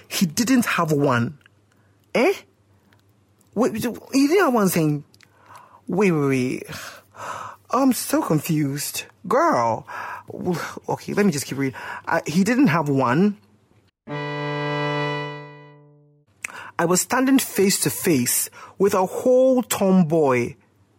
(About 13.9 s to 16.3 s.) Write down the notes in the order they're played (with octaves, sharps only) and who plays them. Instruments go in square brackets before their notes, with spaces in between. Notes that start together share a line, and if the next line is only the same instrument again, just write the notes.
[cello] D3 B4